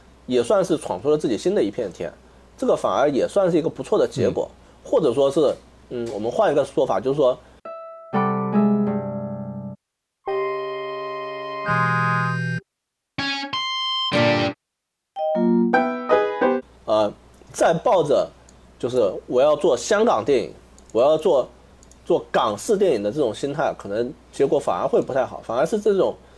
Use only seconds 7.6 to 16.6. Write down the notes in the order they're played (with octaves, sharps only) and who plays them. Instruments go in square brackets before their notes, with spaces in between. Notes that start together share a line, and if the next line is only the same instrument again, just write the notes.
[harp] E5
C3 G3 A4 F#5 B5 D6
G#3 G#4 E5
G2
[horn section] C#3 D#5 C6 [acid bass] G4
[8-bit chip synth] B2 E3 G6 [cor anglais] G#3
[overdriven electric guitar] C#4 G#5
C6
[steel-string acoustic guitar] G2 A#2 D3 [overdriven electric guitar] G3 D4
[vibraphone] D#5 G5
F#3 A#3 F4
[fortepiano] B3 E5 G5 [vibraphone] E6
[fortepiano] G#4 B4 D#5 [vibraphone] G#5 B5
[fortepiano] B3 G4 C5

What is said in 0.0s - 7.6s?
也算是闯出了自己新的一片天，这个反而也算是一个不错的结果，或者说是，嗯，我们换一个说法，就是说，